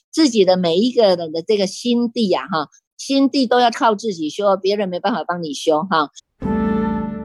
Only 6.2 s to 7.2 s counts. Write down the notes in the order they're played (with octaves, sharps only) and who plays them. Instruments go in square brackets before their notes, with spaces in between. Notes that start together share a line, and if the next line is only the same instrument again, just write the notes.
[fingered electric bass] A1 D2 [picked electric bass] G3 B3 C4 [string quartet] A3 D4 [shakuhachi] A4